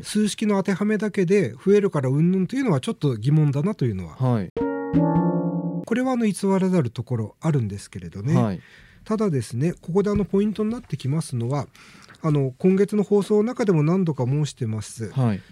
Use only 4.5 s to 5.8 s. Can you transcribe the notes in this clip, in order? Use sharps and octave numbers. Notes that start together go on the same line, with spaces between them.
C#4 A#4
E3 C#4 D4
F3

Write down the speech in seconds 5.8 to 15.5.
これはあの偽らざるところあるんですけれどね、はい。ただですねここであのポイントになってきますのはあの今月の放送の中でも何度か申してます、はい。